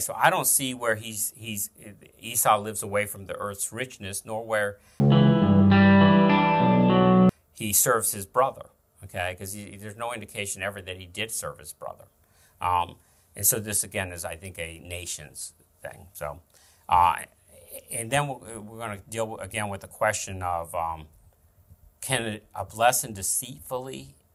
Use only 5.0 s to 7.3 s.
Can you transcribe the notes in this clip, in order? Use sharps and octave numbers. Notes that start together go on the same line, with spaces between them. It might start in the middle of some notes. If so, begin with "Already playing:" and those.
Already playing: C#2
E3
G2
G3
E3
D4
B1
F#3